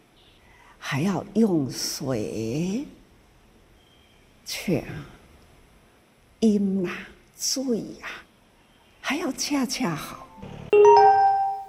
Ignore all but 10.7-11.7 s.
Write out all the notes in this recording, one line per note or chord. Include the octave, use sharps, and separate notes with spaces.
G#4
A#5
G5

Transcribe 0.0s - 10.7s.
还要用水去阴啊。注意啊，还要恰恰好，